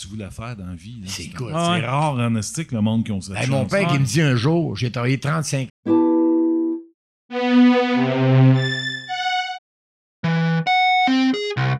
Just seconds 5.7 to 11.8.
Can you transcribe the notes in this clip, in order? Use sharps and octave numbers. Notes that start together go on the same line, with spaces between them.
B3 E4 G4 B4 A5
B3
C3
A6
F#5
E3
F#5
C4
G#4
C2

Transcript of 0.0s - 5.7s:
que tu voulais faire dans la vie. là. C'est cool. c'est rare en estique, le monde qui ont cette Hey, mon père qui me dit un jour, j'ai travaillé 35